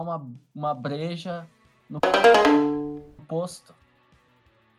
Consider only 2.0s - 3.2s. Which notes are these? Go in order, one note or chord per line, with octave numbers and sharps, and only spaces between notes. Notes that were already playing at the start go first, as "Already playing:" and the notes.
F#3
G3
A#3
G#3
D3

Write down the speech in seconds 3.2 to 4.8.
posto.